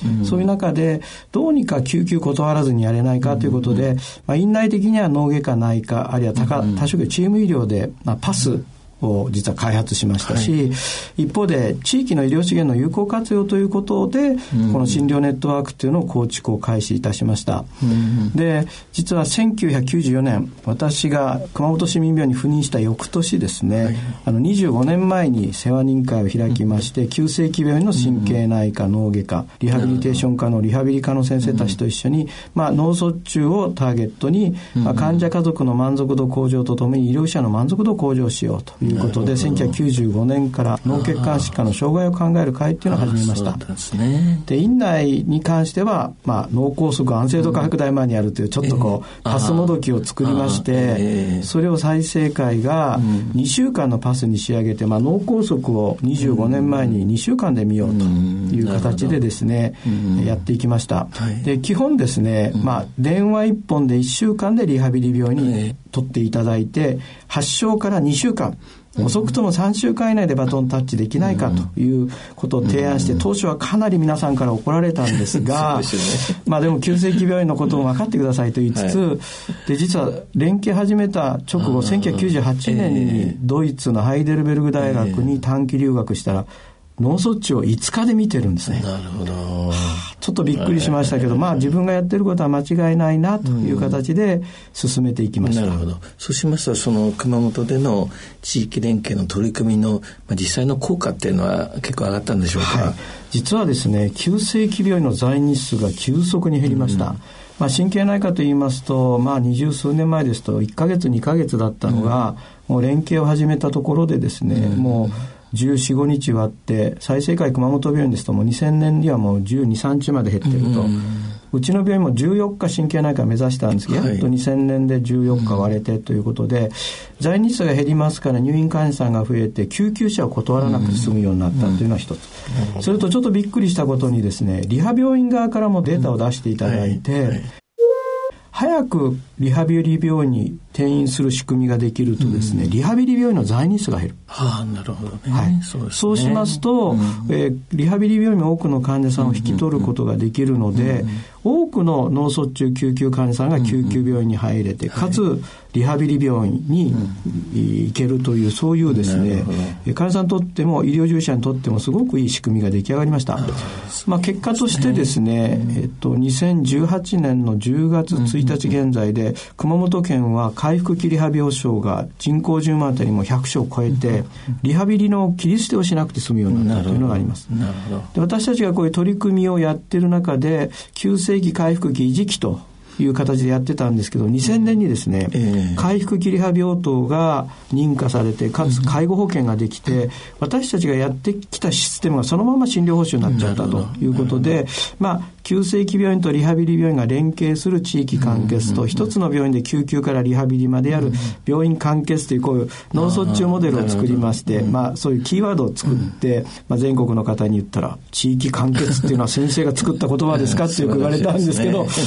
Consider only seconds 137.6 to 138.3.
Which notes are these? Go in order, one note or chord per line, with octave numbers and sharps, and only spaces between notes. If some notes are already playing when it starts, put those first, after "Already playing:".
A#4
C5